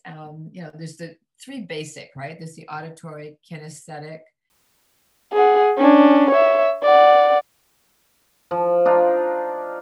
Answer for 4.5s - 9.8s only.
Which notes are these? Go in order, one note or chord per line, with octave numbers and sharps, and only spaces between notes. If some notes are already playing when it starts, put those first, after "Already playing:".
G#4 F#5
C#4 D4
C#5 E5
D5 F#5
F3
D4 D#4 F4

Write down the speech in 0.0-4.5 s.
Um, you know, there's the three basic, right? There's the auditory, kinesthetic,